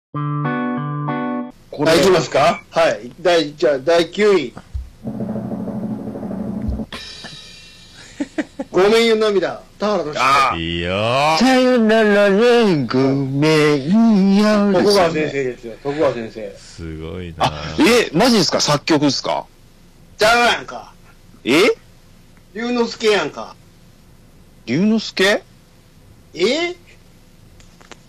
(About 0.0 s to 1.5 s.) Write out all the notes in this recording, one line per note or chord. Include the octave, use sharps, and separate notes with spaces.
D3
B3 D4 F#4
D3
B3 D4 F#4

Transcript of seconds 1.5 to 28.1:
これはい、いきますか？はい。第、じゃあ、第9位。ごめんよ涙、田原俊あ。いいよー。さよならね、ごめんよ。徳川先生ですよ、徳川先生。すごいな。あ、え、マジですか？作曲ですか？ちゃうやんか。え？龍之介やんか。龍之介？え？